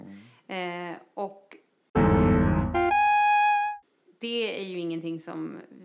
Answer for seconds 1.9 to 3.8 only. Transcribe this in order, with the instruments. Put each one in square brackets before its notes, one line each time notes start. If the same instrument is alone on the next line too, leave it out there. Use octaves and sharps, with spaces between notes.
[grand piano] G1 E2 G#2 [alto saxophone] A4
[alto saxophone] F4 [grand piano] G5
[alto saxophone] G#5